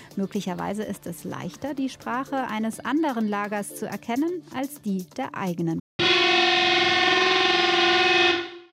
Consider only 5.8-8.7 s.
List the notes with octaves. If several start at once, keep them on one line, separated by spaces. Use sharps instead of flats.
F4 F#4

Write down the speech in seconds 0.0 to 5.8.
Möglicherweise ist es leichter, die Sprache eines anderen Lagers zu erkennen als die der eigenen